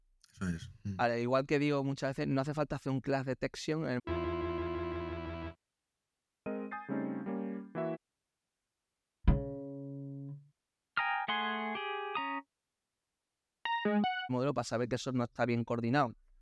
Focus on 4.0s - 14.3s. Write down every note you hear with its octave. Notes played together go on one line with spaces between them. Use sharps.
E2 E4 F4
G#3 C4 A#4 D#5 D#7
G#5 D#6 G6 A6 C7
C#3 G3 A3 C4 C#4 D#4
G3 A#3 C#4
E3 A#3 E4 F#4 E5
C#3
G5 G#5 A#5 D#6 F6
A3 G#4 F#5 G#5 C6
G4 G#4
C#4 A#5 D#6
A#5
G#3
F#5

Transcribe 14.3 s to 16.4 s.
modelo para saber que eso no está bien coordinado.